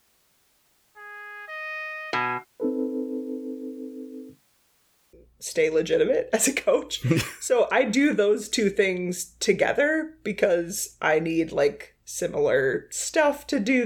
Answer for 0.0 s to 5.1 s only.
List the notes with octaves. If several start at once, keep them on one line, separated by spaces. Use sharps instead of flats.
G#4
D#5
B2 G#5
C4 D#4 A4 B4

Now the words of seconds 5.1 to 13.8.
stay legitimate as a coach. so I do those two things together because I need like similar stuff to do